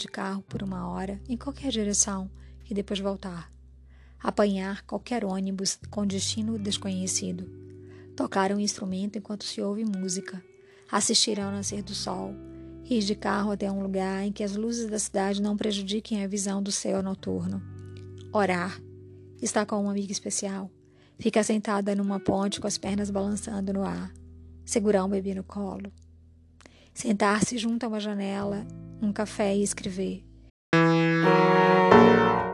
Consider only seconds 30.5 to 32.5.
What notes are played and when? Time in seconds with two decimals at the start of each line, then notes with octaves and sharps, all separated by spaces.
30.73 E3
31.23 F#3 A#4
31.91 A#1 A4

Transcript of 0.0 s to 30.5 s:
de carro por uma hora em qualquer direção e depois voltar, apanhar qualquer ônibus com destino desconhecido, tocar um instrumento enquanto se ouve música, assistir ao nascer do sol, ir de carro até um lugar em que as luzes da cidade não prejudiquem a visão do céu noturno, orar, estar com uma amiga especial, ficar sentada numa ponte com as pernas balançando no ar, segurar um bebê no colo sentar-se junto a uma janela, um café e escrever,